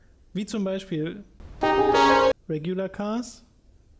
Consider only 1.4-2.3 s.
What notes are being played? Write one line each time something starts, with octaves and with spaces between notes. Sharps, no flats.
D#4 G4 G5
G#4 G#5
G#5
C#4 A#4 A#5
C5 C6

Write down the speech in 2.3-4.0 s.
Regular Cars,